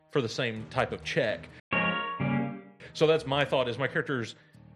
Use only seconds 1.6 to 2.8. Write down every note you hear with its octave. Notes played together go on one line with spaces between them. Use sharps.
F3 G#3 C#4 A#4 C#5
C#3 G3 A#3 C#4